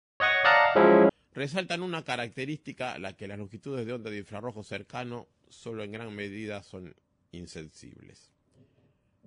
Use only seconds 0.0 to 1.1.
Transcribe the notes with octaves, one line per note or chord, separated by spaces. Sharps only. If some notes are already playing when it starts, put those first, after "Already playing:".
C#5 D#5 F#5 C#6 D#6
D5 D#5 F5 F#5 A5 A#5
F3 F#3 G#3 C#4 E4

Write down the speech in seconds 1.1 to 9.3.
resaltan una característica a la que las longitudes de onda de infrarrojo cercano solo en gran medida son insensibles.